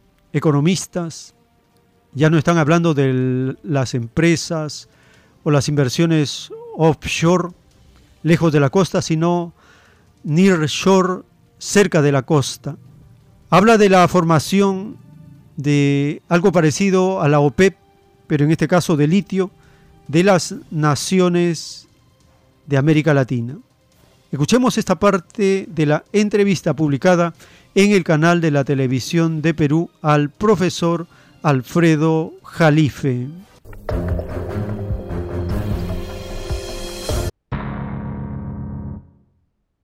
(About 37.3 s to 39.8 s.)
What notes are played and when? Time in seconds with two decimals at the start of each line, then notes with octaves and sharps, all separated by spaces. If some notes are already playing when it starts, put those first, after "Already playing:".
37.52 F1 C#2 G#2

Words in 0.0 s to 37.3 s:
economistas, ya no están hablando de las empresas o las inversiones offshore, lejos de la costa, sino nearshore, cerca de la costa. Habla de la formación de algo parecido a la OPEP, pero en este caso de litio, de las naciones de América Latina. Escuchemos esta parte de la entrevista publicada en el canal de la televisión de Perú al profesor Alfredo Jalife.